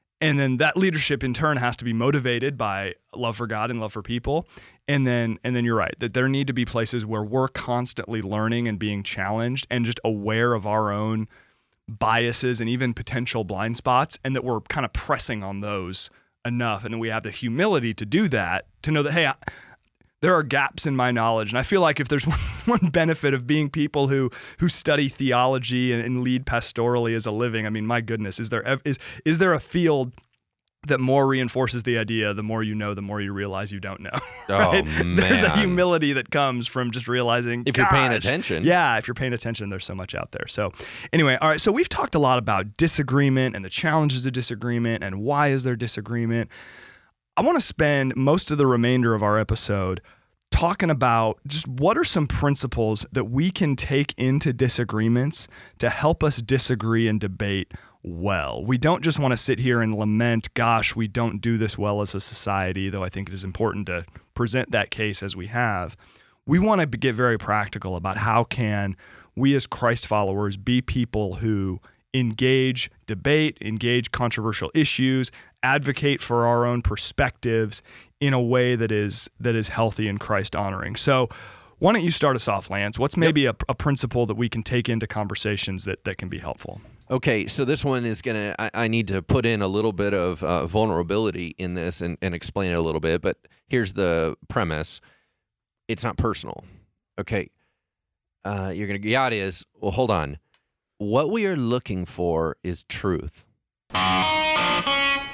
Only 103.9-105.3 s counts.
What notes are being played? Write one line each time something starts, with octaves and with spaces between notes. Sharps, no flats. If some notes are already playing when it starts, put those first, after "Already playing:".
F#2
D#4
F3 D4
C#4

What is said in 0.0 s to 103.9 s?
And then that leadership in turn has to be motivated by love for God and love for people. And then and then you're right that there need to be places where we're constantly learning and being challenged and just aware of our own biases and even potential blind spots and that we're kind of pressing on those enough and then we have the humility to do that to know that hey I, there are gaps in my knowledge. And i feel like if there's one, one benefit of being people who who study theology and, and lead pastorally as a living i mean my goodness is there is is there a field that more reinforces the idea the more you know the more you realize you don't know Oh, right? there's a humility that comes from just realizing If you're paying attention." yeah if you're paying attention there's so much out there. So anyway all right so we've talked a lot about disagreement and the challenges of disagreement and why is there disagreement. I want to spend most of the remainder of our episode talking about just what are some principles that we can take into disagreements to help us disagree and debate well. We don't just want to sit here and lament, gosh, we don't do this well as a society, though I think it is important to present that case as we have. We want to get very practical about how can we as Christ followers be people who engage debate, engage controversial issues, advocate for our own perspectives in a way that is that is healthy and Christ honoring. So why don't you start us off, Lance? What's maybe yep. a, a, principle that we can take into conversations that, that can be helpful? Okay, so this one is going to, I need to put in a little bit of uh, vulnerability in this and, and explain it a little bit, but here's the premise it's not personal. Okay, uh, you're going to, yeah, it is. Well, hold on. What we are looking for is truth.